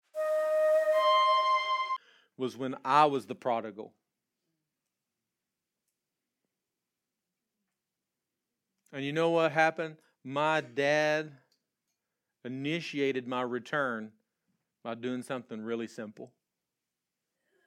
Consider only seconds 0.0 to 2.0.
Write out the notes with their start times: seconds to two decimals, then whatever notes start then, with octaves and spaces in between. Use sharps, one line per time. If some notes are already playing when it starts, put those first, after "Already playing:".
0.16 D#5
0.95 C6